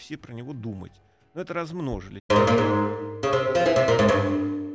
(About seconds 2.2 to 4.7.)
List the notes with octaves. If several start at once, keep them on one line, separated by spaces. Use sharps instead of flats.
G#2
A#2
A#2
G#2
C#3
C3
F3
E3
C3
A#2
G#2
G2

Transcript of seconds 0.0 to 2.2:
все про него думать. Но это размножили.